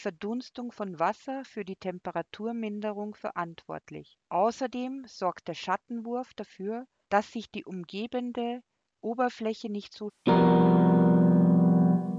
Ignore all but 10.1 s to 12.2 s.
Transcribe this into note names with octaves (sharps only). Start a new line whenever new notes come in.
C3 F3 G3 B3 A#4